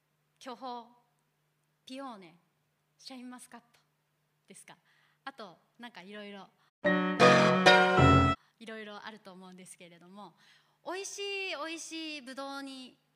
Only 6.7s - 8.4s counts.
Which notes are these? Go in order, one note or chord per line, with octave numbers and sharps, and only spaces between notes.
F#3 D4 A#6
A2 C#3 F#3 A3 B4 D#5
F#4 A#4 C5 D5
F1 C#3 E5 E6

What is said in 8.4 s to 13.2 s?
いろいろあると思うんですけれども美味しい美味しいぶどうに